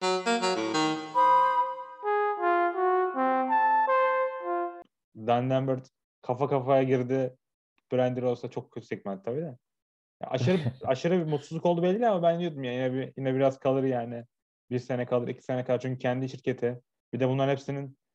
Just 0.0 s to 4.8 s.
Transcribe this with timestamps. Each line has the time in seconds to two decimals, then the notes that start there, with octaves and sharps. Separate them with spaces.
0.02 F#3
0.26 A#3
0.42 F#3
0.56 A2
0.74 D#3
1.14 C5 B5 D#6
2.04 G#4
2.40 F4
2.75 F#4
3.16 C4
3.50 A5
3.88 C5
4.43 F4